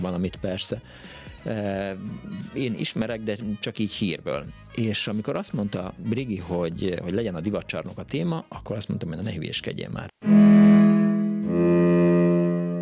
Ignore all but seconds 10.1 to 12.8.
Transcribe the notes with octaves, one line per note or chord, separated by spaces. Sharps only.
E3 G#3
F2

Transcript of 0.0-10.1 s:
van, amit persze e, én ismerek, de csak így hírből. És amikor azt mondta Brigi, hogy, hogy legyen a divatcsarnok a téma, akkor azt mondtam, hogy ne hülyéskedjél már,